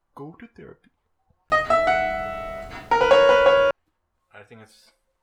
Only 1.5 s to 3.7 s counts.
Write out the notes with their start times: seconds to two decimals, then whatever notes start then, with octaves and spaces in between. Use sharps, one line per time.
1.52 D#5
1.70 E5
1.87 F#5
2.91 A#4
3.01 B4
3.11 C#5
3.29 B4
3.46 C#5